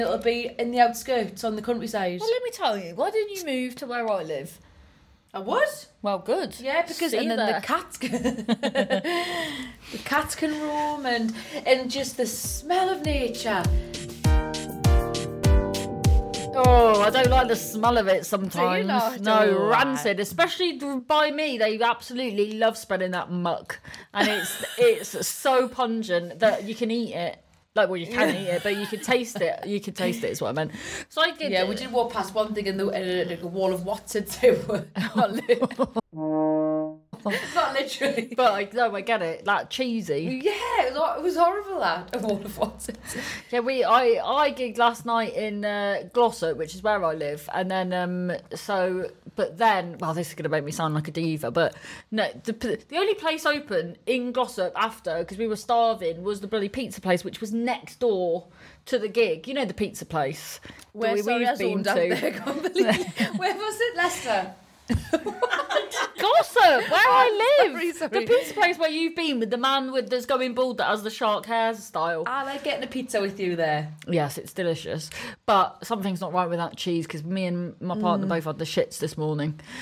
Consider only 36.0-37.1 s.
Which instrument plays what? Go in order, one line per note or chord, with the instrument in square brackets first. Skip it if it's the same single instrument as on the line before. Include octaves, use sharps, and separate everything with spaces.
[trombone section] D#3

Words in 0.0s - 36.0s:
It'll be in the outskirts on the countryside. Well, let me tell you, why didn't you move to where I live? I would. Well, good. Yeah, because See and then the cats can the cats can roam and and just the smell of nature. Oh, I don't like the smell of it sometimes. No, Oh, rancid, especially by me. They absolutely love spreading that muck, and it's it's so pungent that you can eat it. Like, well, you can eat it, but you can taste it. You can taste it, is what I meant. So I did. Yeah, we did walk past one thing in the in a, like a wall of water too. not, li-